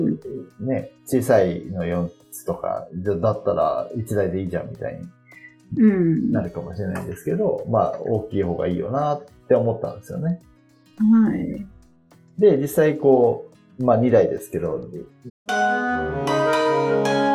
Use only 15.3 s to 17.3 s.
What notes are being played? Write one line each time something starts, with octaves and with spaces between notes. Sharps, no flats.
G#3 F#5
B3
D#2
C#3
D#4 B5
A#4
B5
C#3
G#3
C#4 G#5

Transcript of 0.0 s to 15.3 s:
う、ね、小さいの4つとか、だったら1台でいいじゃんみたいに うん。はなるかもしれないですけど、まあ大きい方がいいよなって思ったんですよね。い。で、実際こう、まあ2台ですけど、